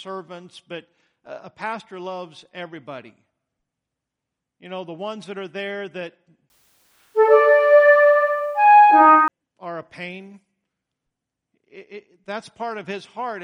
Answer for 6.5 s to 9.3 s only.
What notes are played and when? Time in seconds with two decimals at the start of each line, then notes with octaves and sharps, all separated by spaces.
7.16 A4
7.29 D5
8.56 G#5
8.92 D#4